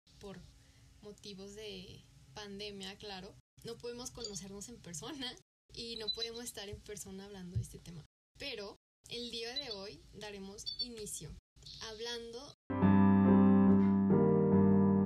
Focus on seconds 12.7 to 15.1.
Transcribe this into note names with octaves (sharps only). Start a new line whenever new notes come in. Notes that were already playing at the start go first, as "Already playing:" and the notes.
Already playing: G2 G3 C4 G4
G2
G3 C4
G2
D#3 G3 A#3
G2